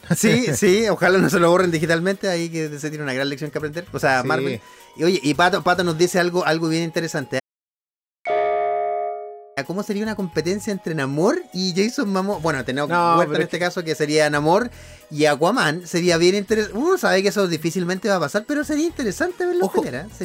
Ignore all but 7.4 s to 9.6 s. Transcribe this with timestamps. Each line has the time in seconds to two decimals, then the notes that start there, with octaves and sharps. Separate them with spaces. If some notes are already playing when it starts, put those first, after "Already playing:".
8.25 G#4 D#5 F5 C#7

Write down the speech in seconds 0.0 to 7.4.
Sí, sí, ojalá no se lo borren digitalmente, ahí que se tiene una gran lección que aprender. O sea, Sí. Marvel. Y oye, y Pato, Pato nos dice algo, algo bien interesante.